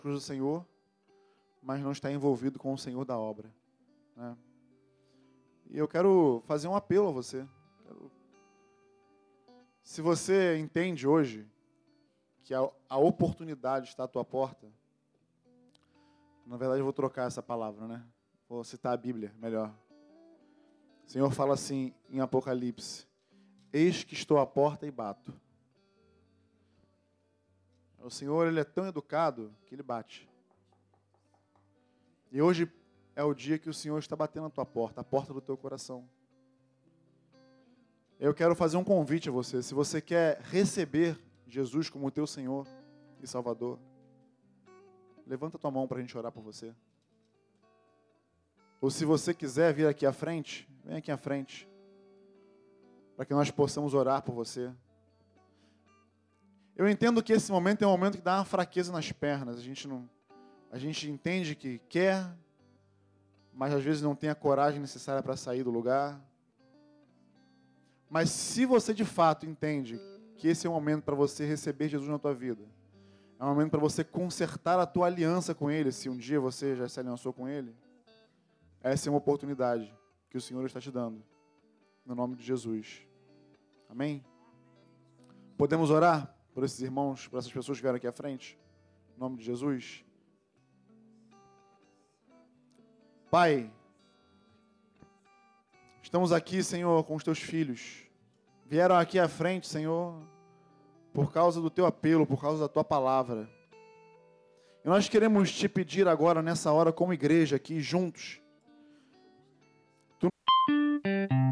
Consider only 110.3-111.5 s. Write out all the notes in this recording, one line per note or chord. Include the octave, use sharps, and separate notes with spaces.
C6
D4
G3
C3